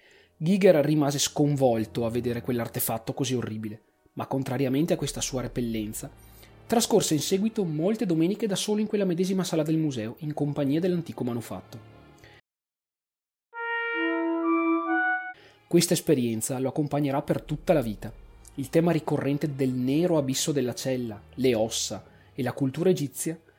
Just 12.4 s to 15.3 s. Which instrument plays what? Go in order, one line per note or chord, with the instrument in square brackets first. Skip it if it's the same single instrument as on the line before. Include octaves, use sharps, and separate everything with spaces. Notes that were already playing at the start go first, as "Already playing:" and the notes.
[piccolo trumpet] A#4
[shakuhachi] E4
[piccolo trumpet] D6
F#5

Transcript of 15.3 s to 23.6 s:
Questa esperienza lo accompagnerà per tutta la vita. Il tema ricorrente del nero abisso della cella, le ossa e la cultura egizia